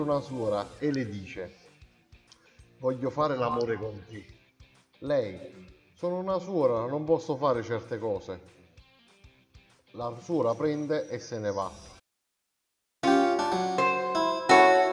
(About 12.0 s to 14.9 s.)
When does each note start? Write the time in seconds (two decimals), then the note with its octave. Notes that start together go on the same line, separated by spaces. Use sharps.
13.03 C#4 F4 G4
13.39 D4
13.52 F#3
13.78 C5
14.15 E4
14.49 E4 F#4 A4 C#5